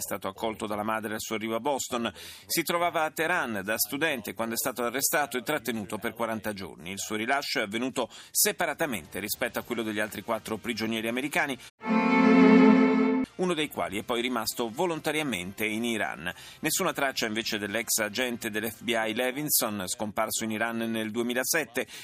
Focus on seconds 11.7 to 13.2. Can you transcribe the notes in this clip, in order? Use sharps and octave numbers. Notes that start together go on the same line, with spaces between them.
F#3 A3 A#3 C4 A4